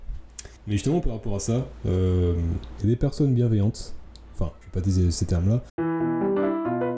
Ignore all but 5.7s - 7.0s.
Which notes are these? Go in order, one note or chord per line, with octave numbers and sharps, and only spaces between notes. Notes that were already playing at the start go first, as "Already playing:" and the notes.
E3
B2 E3
G3
D4
E4
B2 F4
B4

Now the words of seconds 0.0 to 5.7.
Mais justement, par rapport à ça, euh, il y a des personnes bienveillantes. Enfin, je vais pas utiliser ces termes-là.